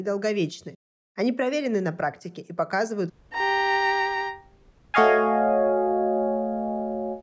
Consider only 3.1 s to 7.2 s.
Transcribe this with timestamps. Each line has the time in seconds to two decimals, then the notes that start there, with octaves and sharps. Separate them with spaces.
3.34 G4 A#5
4.94 A3 F#4 C#5 D#5 F5 G#5